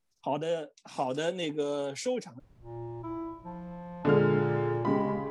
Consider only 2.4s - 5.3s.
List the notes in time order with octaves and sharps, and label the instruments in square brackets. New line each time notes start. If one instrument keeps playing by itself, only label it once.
[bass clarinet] A#2
E4
F3
[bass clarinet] A#2 [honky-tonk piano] D3 G#3 F6
[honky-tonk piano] C#3 G4 B5 [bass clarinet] G#3